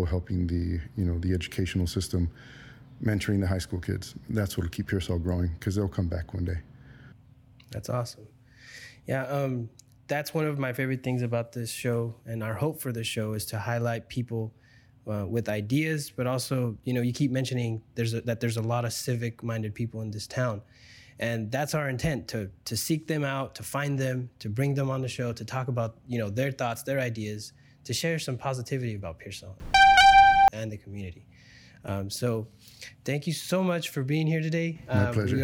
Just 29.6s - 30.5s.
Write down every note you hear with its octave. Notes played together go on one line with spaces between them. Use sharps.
G5
F#5
G5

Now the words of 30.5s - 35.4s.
and the community. Um, so. Thank you so much for being here today. My um, pleasure. We